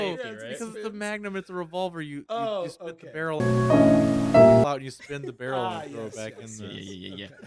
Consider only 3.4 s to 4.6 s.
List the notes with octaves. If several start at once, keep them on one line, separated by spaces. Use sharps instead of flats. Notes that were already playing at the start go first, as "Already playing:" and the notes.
Already playing: B2 F#3 A3 C4 C#5
G2 E3 A3 C#4 D#5
A#2 G3 A#3 E5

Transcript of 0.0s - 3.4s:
safety, Yeah, right? because it's the. Magnum, it's a revolver. You, you, Oh, you spin okay. the barrel